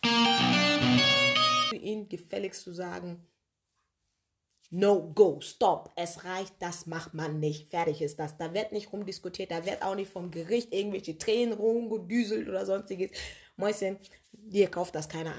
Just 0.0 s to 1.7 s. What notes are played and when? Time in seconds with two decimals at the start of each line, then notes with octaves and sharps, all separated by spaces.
0.05 A#3
0.26 G5
0.38 B1
0.53 D4
0.82 B2
0.98 C#5
1.37 D#5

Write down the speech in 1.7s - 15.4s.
ihn gefälligst zu sagen, No, go, stop. Es reicht, das macht man nicht. Fertig ist das. Da wird nicht rumdiskutiert, da wird auch nicht vom Gericht irgendwelche Tränen rumgedüselt oder sonstiges. Mäuschen, dir kauft das keiner